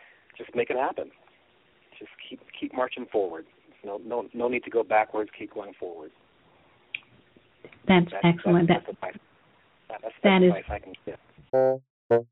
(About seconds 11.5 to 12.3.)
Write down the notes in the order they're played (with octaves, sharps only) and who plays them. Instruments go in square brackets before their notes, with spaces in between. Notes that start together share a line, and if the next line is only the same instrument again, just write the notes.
[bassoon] C3
A#2